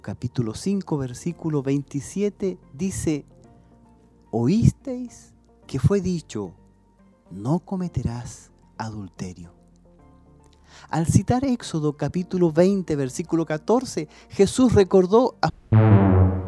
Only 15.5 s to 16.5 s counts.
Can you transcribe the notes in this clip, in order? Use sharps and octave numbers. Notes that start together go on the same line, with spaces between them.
A2
G2
F#2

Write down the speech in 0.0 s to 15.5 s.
capítulo 5, versículo 27, dice, oísteis que fue dicho, no cometerás adulterio. Al citar Éxodo capítulo 20, versículo 14, Jesús recordó a